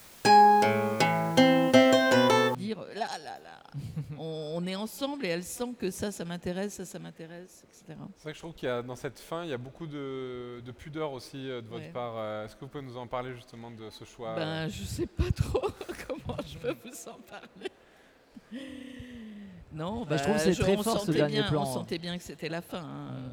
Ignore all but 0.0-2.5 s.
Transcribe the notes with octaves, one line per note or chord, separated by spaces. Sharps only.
G#3 G#5
A2
E3
C4
C4 E5
C5
B2 B4
A4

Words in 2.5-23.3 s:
dire là, là, là. on, on est ensemble et elle sent que ça, ça m'intéresse, ça, ça m'intéresse, etc. C'est vrai que je trouve qu'il y a dans cette fin, il y a beaucoup de, de pudeur aussi euh, de votre Ouais. part. Euh, Est-ce que vous pouvez nous en parler justement de ce choix euh, Ben, je sais pas trop comment je peux vous en parler. Non, Bah, je bah, trouve que c'est très on fort, ce sentait dernier bien, plan. On sentait bien que c'était la fin, hein.